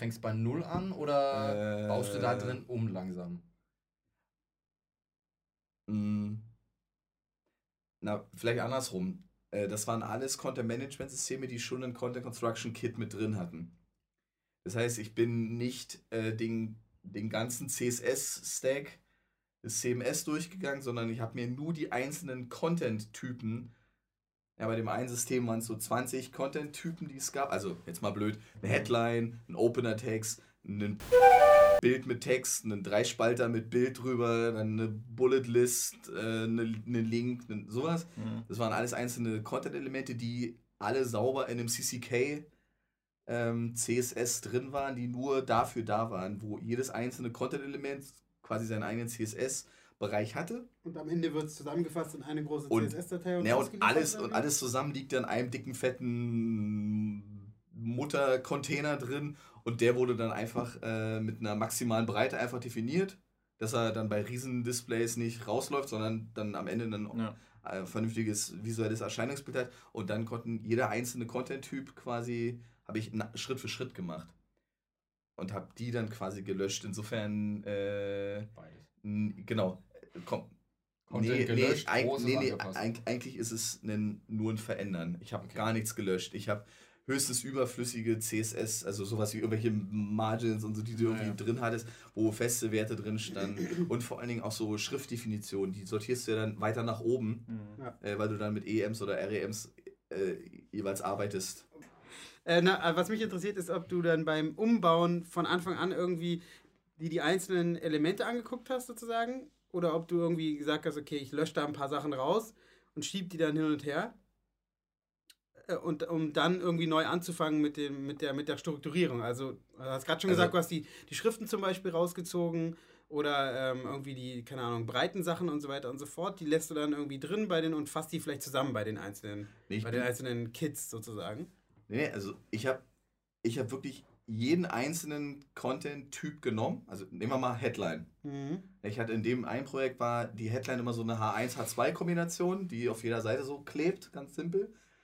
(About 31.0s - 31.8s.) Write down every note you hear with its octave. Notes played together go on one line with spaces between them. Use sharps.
B4
G5
F#5
D5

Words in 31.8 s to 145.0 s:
Bild mit Text, einen Dreispalter mit Bild drüber, dann eine Bullet-List, äh, eine, eine Link, eine, sowas. Mhm. Das waren alles einzelne Content-Elemente, die alle sauber in einem CCK ähm, CSS drin waren, die nur dafür da waren, wo jedes einzelne Content-Element quasi seinen eigenen CSS-Bereich hatte. Und am Ende wird es zusammengefasst in eine große Und- CSS-Datei Ja, und alles, und alles zusammen liegt dann in einem dicken, fetten Muttercontainer drin und der wurde dann einfach äh, mit einer maximalen Breite einfach definiert, dass er dann bei Riesendisplays nicht rausläuft, sondern dann am Ende ein Ja. äh, vernünftiges visuelles Erscheinungsbild hat und dann konnten jeder einzelne Content-Typ quasi, habe ich Schritt für Schritt gemacht und habe die dann quasi gelöscht. Insofern, äh, Beides. genau, komm. Content gelöscht, eig- Großes nee, nee, eigentlich ist es nen, nur ein Verändern. Ich habe Okay. gar nichts gelöscht. Ich habe höchstens überflüssige CSS, also sowas wie irgendwelche Margins und so, die du Ja, irgendwie ja. drin hattest, wo feste Werte drin standen und vor allen Dingen auch so Schriftdefinitionen, die sortierst du ja dann weiter nach oben, Mhm. Ja. äh, weil du dann mit EMs oder REMs äh, jeweils arbeitest. Äh, na, äh, was mich interessiert, ist, ob du dann beim Umbauen von Anfang an irgendwie die, die einzelnen Elemente angeguckt hast, sozusagen. Oder ob du irgendwie gesagt hast, okay, ich lösche da ein paar Sachen raus und schieb die dann hin und her. äh, und um dann irgendwie neu anzufangen mit, dem, mit, der, mit der Strukturierung. Also, du hast gerade schon Also- gesagt, du hast die, die Schriften zum Beispiel rausgezogen oder ähm, irgendwie die, keine Ahnung, breiten Sachen und so weiter und so fort. Die lässt du dann irgendwie drin bei den und fasst die vielleicht zusammen bei den einzelnen, Nee, bei den einzelnen Kids sozusagen. Nee, also ich habe ich hab wirklich jeden einzelnen Content-Typ genommen. Also nehmen wir mal Headline. Mhm. Ich hatte in dem einen Projekt war die Headline immer so eine H1-H2-Kombination, die auf jeder Seite so klebt, ganz simpel.